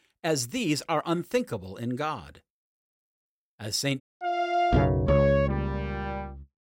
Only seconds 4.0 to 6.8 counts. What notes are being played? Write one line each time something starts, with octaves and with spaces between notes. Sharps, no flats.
F4 E5 F5
B1 F#2 C#3
C#2 C#5
A#2 G3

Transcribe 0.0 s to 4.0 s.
as these are unthinkable in God. As St.